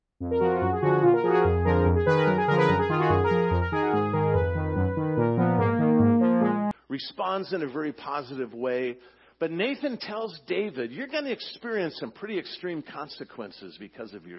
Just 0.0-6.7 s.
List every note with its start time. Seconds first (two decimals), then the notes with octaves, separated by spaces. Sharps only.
0.20 F2
0.31 A#4
0.40 F3 F#4
0.51 F4
0.61 F#2 F#4
0.73 G#4
0.82 D3 F3 F#4
0.93 F#4
1.03 A#2 F4
1.13 A#4
1.24 F3 G#4
1.29 F#4
1.34 G#4
1.45 F2 G#4
1.65 D3 F3 A#4
1.86 F2
1.96 G#4
2.06 D#3 B4
2.17 A#4
2.27 F#2 A#4
2.38 G#4
2.48 D3 F3 A#4
2.58 B4
2.69 F#2 A#4
2.79 G#4
2.89 D#3 F4
3.00 F#4
3.10 F#2 G#4
3.24 A#4
3.31 F3
3.37 G#4
3.51 F2 A#4
3.62 A#4
3.72 D#3 G#4
3.82 F#4
3.93 G#2 G#4
4.13 D#3 A#4
4.34 F2 B4
4.55 D#3
4.76 F#2
4.97 D#3
5.17 A#2 A#4
5.37 F3 B3
5.58 G#2 A#3
5.79 D#3
5.99 G#2
6.20 F3
6.41 A#2 G#3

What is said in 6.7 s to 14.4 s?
responds in a very positive way. But Nathan tells David, you're going to experience some pretty extreme consequences because of your